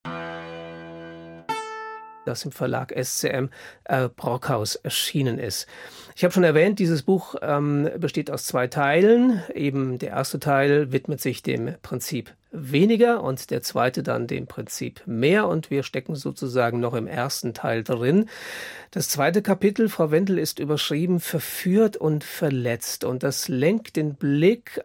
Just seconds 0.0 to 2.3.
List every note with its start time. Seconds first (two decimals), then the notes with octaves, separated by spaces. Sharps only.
0.05 E2
1.49 A4